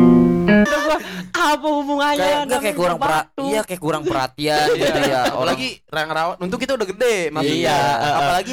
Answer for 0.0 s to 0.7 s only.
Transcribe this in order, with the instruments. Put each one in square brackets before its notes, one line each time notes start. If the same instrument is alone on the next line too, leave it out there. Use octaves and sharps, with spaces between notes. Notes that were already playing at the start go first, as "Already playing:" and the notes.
Already playing: [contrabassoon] B2 [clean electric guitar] F3
[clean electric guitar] G#3